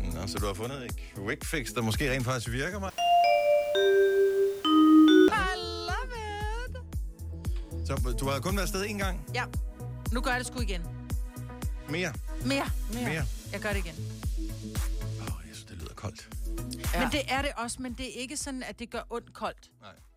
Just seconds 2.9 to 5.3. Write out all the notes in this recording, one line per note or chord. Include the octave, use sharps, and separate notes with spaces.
F5
D5
G4
D#4
F#4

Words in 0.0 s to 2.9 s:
Nå, så du har fundet et quick fix, der måske rent faktisk virker, mig.